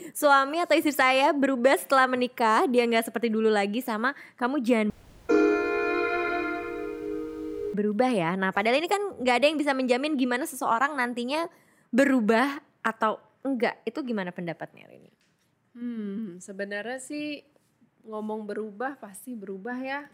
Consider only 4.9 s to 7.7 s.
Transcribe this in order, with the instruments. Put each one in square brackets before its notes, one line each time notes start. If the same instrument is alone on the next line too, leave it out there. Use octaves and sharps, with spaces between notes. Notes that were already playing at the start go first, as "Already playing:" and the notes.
[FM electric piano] D#4 G#4 A#4 [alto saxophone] F4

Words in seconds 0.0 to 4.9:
suami atau istri saya berubah setelah menikah, dia nggak seperti dulu lagi sama kamu jangan